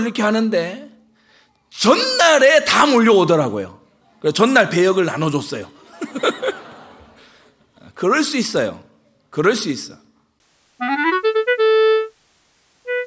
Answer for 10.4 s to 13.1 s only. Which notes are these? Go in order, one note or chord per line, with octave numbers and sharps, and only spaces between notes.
B3
C#4
D4
E4
F#4
A4
A4
B4
A4
B4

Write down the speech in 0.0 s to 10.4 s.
이렇게 하는데 전날에 다 몰려오더라고요. 그래서 전날 배역을 나눠줬어요. 그럴 수 있어요. 그럴 수 있어.